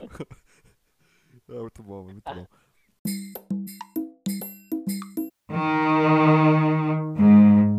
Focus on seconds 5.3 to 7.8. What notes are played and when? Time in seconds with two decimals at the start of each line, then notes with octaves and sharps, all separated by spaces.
5.53 D#3
7.17 G#2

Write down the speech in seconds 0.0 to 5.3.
é muito bom, muito bom.